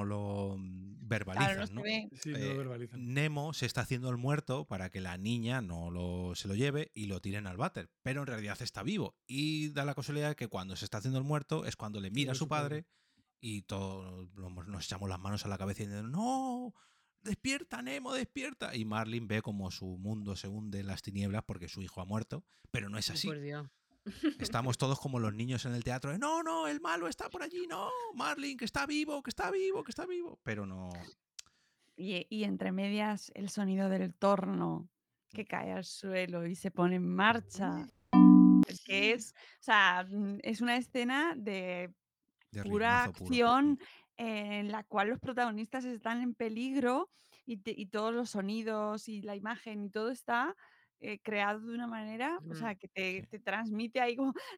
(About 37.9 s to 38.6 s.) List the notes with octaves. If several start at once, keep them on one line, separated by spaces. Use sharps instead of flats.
F#3 B3 D4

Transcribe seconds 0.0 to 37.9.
lo verbalizan, Claro, no. Sí, no lo verbalizan. Nemo se está haciendo el muerto para que la niña no lo, se lo lleve y lo tiren al váter, pero en realidad está vivo. Y da la casualidad de que cuando se está haciendo el muerto es cuando le mira a su padre y todos nos echamos las manos a la cabeza y diciendo, no, despierta Nemo, despierta. Y Marlin ve como su mundo se hunde en las tinieblas porque su hijo ha muerto, pero no es así. Por Dios. Estamos todos como los niños en el teatro. de, No, no, el malo está por allí. No, Marlin, que está vivo, que está vivo, que está vivo. Pero no. Y, y entre medias el sonido del torno que cae al suelo y se pone en marcha.